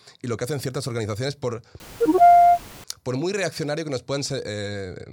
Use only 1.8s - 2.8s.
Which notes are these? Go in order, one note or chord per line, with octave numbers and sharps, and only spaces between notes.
A#4
D#4
F#4
F5